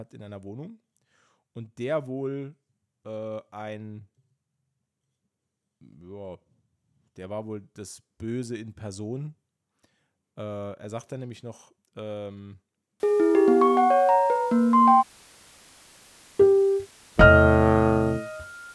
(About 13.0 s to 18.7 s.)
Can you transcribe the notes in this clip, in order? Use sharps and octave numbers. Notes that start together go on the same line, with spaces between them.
G#4
E4
G4
B3
C#6
F#5
C#5
A#5
B4
A#3
C6
G5
G4
E2 A2 C3 D#5 F6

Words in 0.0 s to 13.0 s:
hat in einer Wohnung und der wohl äh, ein, ja, der war wohl das Böse in Person. Äh, er sagt dann nämlich noch, ähm,